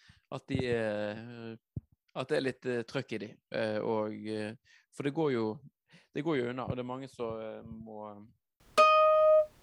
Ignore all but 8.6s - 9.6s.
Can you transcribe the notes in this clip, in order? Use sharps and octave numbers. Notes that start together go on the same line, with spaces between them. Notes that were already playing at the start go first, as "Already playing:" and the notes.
D#5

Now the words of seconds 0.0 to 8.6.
at de er At det er litt uh, trøkk i de. Eh, og eh, For det går jo det går jo unna, og det er mange som eh, må